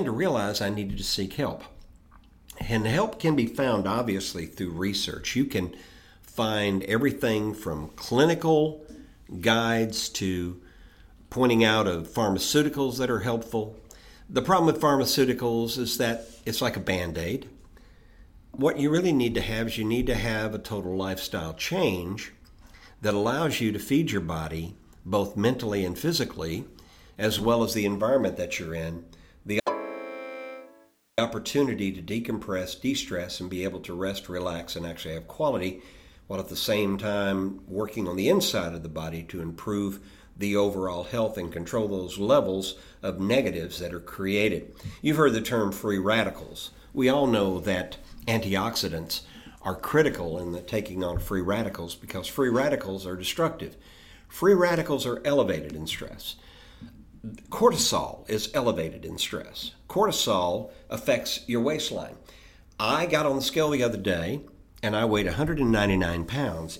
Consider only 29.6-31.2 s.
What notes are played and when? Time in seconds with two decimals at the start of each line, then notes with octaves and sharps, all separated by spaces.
29.67 G#3 C4 C#4 E4 A4 D5 B5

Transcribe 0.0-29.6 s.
to realize I needed to seek help. And help can be found obviously through research. You can find everything from clinical guides to pointing out of pharmaceuticals that are helpful. The problem with pharmaceuticals is that it's like a band aid. What you really need to have is you need to have a total lifestyle change that allows you to feed your body, both mentally and physically, as well as the environment that you're in, the